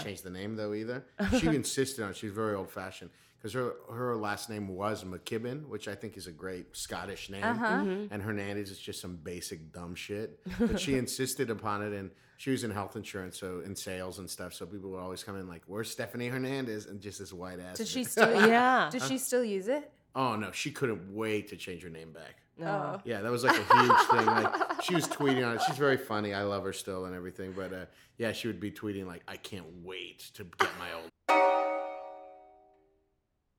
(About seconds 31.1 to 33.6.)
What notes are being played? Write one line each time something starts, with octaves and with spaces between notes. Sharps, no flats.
D#4 G4 C#5 F#5